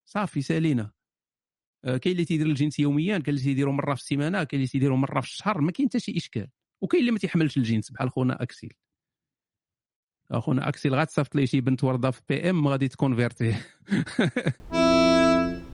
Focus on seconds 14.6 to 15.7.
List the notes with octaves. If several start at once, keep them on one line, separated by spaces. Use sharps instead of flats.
F2 E4